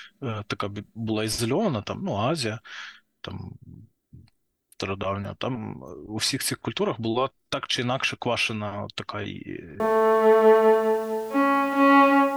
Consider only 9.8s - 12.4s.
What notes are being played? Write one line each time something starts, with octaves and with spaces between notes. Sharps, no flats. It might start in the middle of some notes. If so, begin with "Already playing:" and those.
Already playing: A3
C#4
C#4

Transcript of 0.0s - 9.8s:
е, така була ізольована, там, ну, Азія, там стародавня, там у всіх цих культурах була так чи інакше квашена така